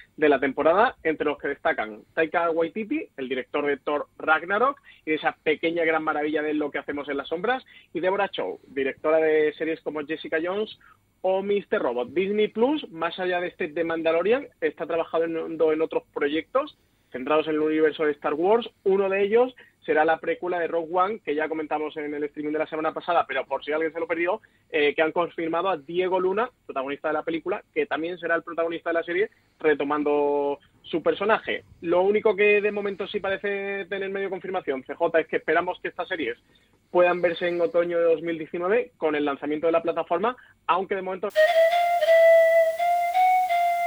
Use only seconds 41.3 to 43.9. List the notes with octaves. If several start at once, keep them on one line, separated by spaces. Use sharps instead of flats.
D#5
F5
E5
F5
D#5
E5
F5
F#5
F5